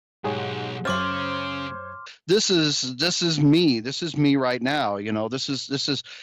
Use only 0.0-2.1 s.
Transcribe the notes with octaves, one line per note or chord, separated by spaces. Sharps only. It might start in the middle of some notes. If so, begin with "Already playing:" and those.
B1 G#2 G4 G#4 C#5
F#2 C#3 C5 C#5 C6 D6 F6 A6